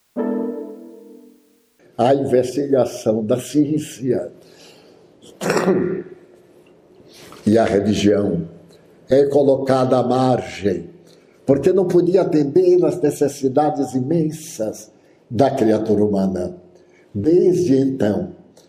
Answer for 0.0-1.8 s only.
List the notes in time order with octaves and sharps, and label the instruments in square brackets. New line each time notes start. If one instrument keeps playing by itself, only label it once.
[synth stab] G#3 B3 D4 E4 A4 A#4